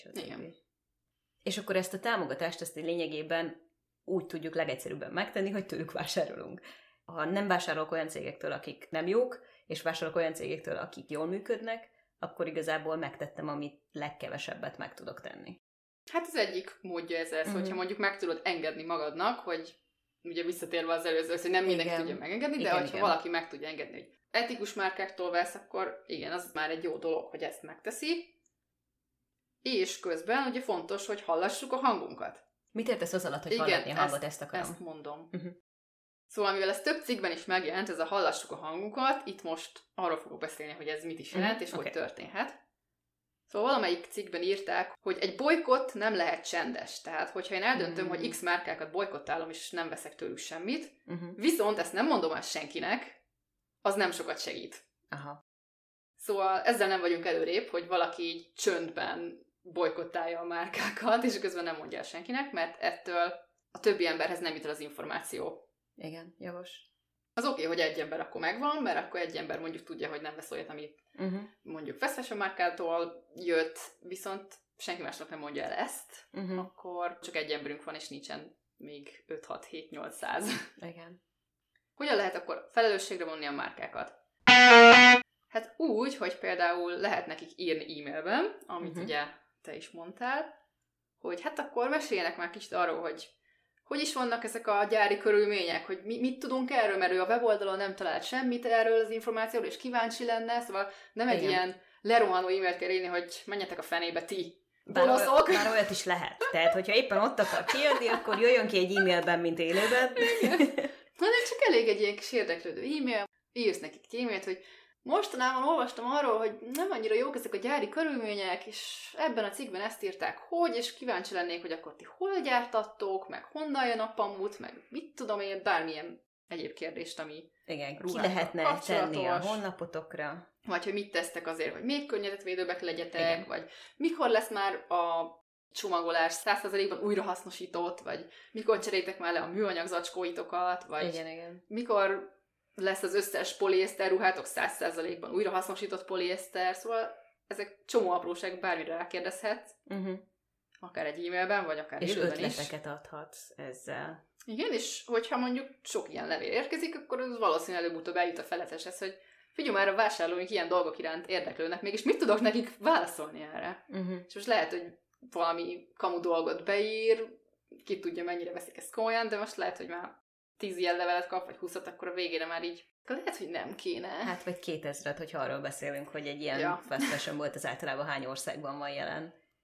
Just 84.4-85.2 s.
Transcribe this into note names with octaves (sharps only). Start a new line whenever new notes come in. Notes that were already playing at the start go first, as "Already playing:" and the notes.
B3
A#3
B3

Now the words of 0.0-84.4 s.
stb. Igen. És akkor ezt a támogatást, ezt lényegében úgy tudjuk legegyszerűbben megtenni, hogy tőlük vásárolunk. Ha nem vásárolok olyan cégektől, akik nem jók, és vásárolok olyan cégektől, akik jól működnek, akkor igazából megtettem, amit legkevesebbet meg tudok tenni. Hát az egyik módja ez, ez Mhm. hogyha mondjuk meg tudod engedni magadnak, hogy ugye visszatérve az előző, hogy nem mindenki Igen. tudja megengedni, de hogyha igen. valaki meg tudja engedni, hogy etikus márkáktól vesz, akkor igen, az már egy jó dolog, hogy ezt megteszi. És közben ugye fontos, hogy hallassuk a hangunkat. Mit értesz az alatt, hogy Igen, hallatni a hangot, ezt- ezt, akarom? Ezt mondom. Mhm. Szóval, mivel ez több cikkben is megjelent, ez a hallassuk a hangunkat, itt most arról fogok beszélni, hogy ez mit is jelent, Mhm, és oké. hogy történhet. Szóval valamelyik cikkben írták, hogy egy bolykott nem lehet csendes. Tehát, hogyha én eldöntöm, Mhm. hogy X márkákat bolykottálom, és nem veszek tőlük semmit, Uh-huh. viszont ezt nem mondom el senkinek, az nem sokat segít. Aha. Szóval ezzel nem vagyunk előrébb, hogy valaki így csöndben bolykottálja a márkákat, és közben nem mondja el senkinek, mert ettől a többi emberhez nem jut el az információ. Igen, jogos. Az oké, okay, hogy egy ember akkor megvan, mert akkor egy ember mondjuk tudja, hogy nem vesz olyat, ami Uh-huh. mondjuk fashion márkától jött, viszont senki másnak nem mondja el ezt, Uh-huh. akkor csak egy emberünk van, és nincsen még 5, 6, 7, 8, 100. Igen. Hogyan lehet akkor felelősségre vonni a márkákat?